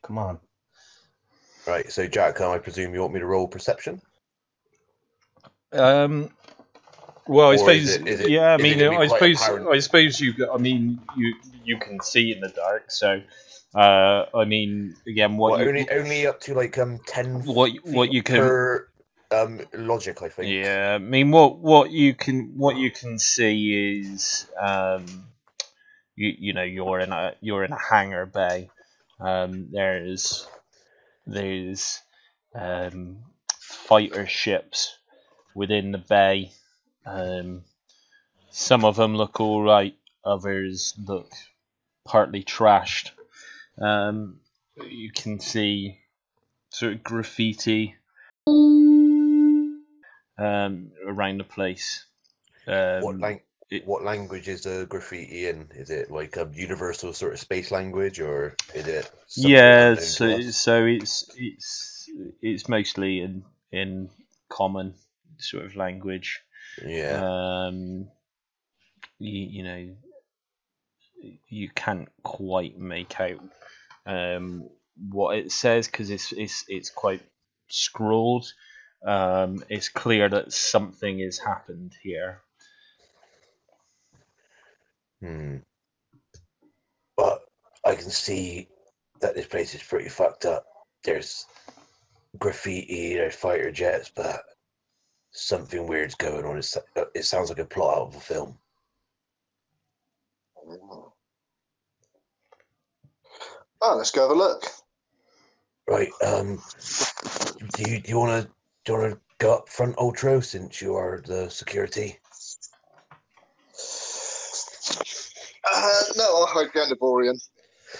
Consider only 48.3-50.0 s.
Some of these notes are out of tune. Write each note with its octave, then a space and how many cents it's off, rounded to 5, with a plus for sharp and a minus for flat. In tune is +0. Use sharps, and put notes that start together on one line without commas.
D4 +20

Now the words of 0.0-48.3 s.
Come on. Right. So Jack, I presume you want me to roll perception? Um, well, I suppose, is it- is it- yeah. I mean, I suppose, apparent? I suppose you. I mean, you you can see in the dark. So, uh, I mean, again, what Well, you, only only up to like um ten. what what you can per um logic, I think. Yeah, I mean, what what you can what you can see is, um, you you know, you're in a you're in a hangar bay. Um, there's there's um, fighter ships within the bay. Um, some of them look all right. Others look partly trashed. Um, you can see sort of graffiti